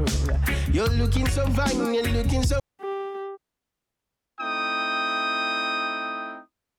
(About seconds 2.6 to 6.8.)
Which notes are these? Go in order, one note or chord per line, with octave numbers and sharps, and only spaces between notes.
G4
A3 C4 D#4 E4 G5 D#6